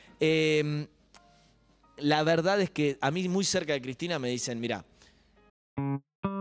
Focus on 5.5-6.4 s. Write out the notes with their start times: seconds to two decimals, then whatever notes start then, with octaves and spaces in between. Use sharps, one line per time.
5.78 C#3
6.24 G3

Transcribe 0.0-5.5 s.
Eh, la verdad es que a mí muy cerca de Cristina me dicen, mira,